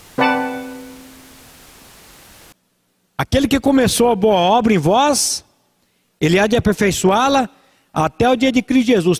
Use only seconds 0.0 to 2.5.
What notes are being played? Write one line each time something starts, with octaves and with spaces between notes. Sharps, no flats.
C4 B4 D5 F#5 A5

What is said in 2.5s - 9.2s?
Aquele que começou a boa obra em vós, ele há de aperfeiçoá-la até o dia de Cristo Jesus.